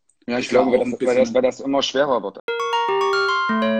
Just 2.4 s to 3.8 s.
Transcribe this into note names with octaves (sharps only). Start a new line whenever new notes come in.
A#4
C#6
A#5
G4
C#6
F6
C6
A3
C#5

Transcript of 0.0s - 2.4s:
Ja, ich glaube, weil das, weil, das, weil das immer schwerer wird.